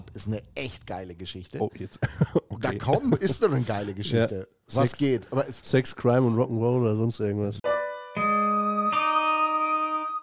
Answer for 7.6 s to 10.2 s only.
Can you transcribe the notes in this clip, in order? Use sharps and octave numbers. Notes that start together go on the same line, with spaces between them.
B4 D5
G#3 D#6
D#4 D6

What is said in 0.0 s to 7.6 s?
ab, ist eine echt geile Geschichte. Oh, jetzt. Da okay. komm, ist doch eine geile Geschichte. Ja. Was Sex- geht? Aber, Sex, Crime und Rock'n'Roll oder sonst irgendwas.